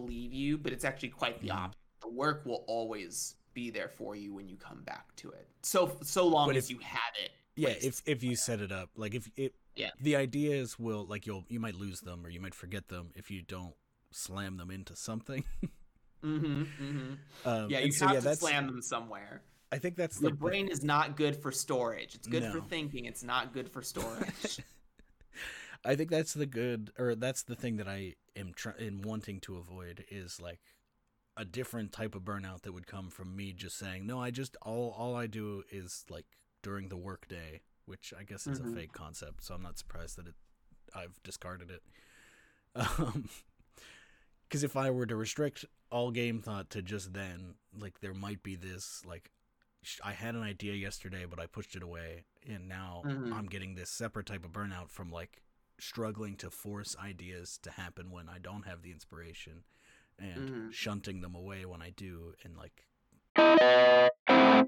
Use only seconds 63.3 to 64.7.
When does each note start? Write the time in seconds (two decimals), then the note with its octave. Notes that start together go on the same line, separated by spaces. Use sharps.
63.38 E4 D#5
63.57 B4 D#5
64.29 A2 C4 E4 C5 F#5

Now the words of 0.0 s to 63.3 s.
leave you but it's actually quite the Mhm. opposite the work will always be there for you when you come back to it so so long But as you have it Yeah, placed. if if you set it up, like if it, Yeah. the ideas will like you'll you might lose them or you might forget them if you don't slam them into something. mm-hmm, mm-hmm. Um, yeah you so, have yeah, to slam them somewhere I think that's Your the brain is not good for storage. It's good for thinking. It's not good for storage. I think that's the good, or that's the thing that I am try- am wanting to avoid is like a different type of burnout that would come from me just saying, no, I just all all I do is like during the workday, which I guess is Mhm. a fake concept. So I'm not surprised that it I've discarded it. Um, because if I were to restrict all game thought to just then, like there might be this like I had an idea yesterday, but I pushed it away, and now Mhm. I'm getting this separate type of burnout from like struggling to force ideas to happen when I don't have the inspiration, and Mhm. shunting them away when I do, and like